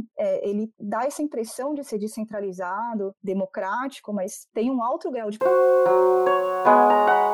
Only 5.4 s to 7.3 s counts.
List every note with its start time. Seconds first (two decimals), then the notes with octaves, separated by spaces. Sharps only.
5.41 F#4 C5
5.86 F#3
6.26 C#5
6.65 G#3 B3
6.90 A#5
7.07 F#5 B5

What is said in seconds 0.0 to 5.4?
é, ele dá essa impressão de ser descentralizado, democrático, mas tem um alto grau de